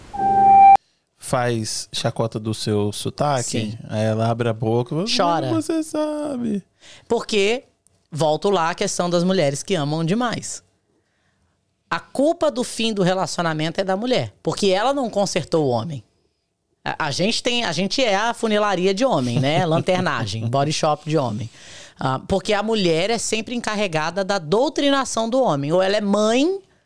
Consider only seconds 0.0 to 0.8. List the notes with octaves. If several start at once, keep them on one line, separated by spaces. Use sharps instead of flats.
C#2 B2 G3 G5